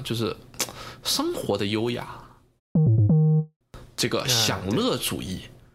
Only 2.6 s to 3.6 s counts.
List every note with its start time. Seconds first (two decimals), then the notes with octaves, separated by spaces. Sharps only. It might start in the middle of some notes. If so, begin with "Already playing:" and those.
2.75 D#3
2.87 A2
2.98 G#2
3.09 D#3